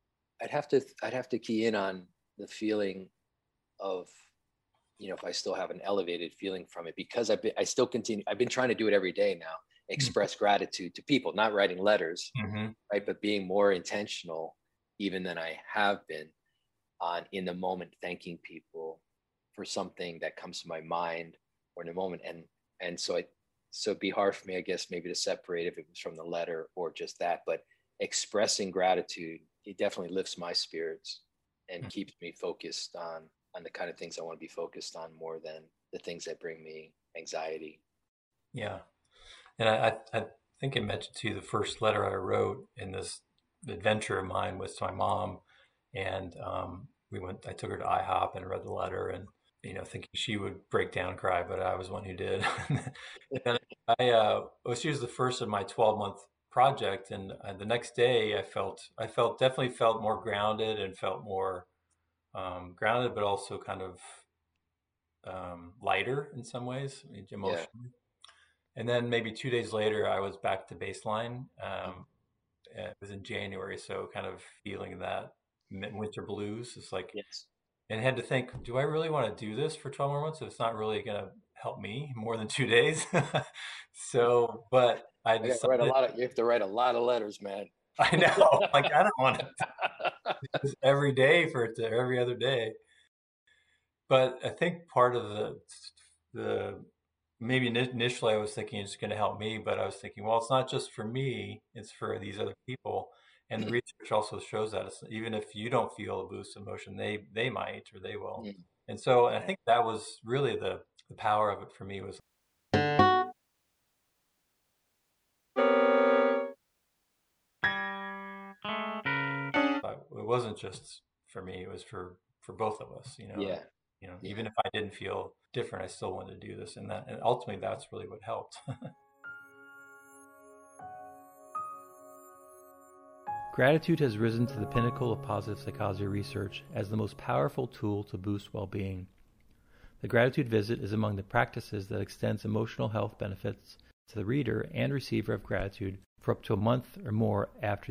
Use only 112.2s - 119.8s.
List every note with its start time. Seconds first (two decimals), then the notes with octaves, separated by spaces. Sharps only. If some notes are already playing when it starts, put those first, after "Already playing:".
112.74 D3
112.99 F#4
115.57 B3 C4 G4 A#4 C#5
117.64 G3 G#6 A#6
118.65 G#3 A3
119.05 C#3 A#4 B4
119.54 C#4 D4 G#4 F#5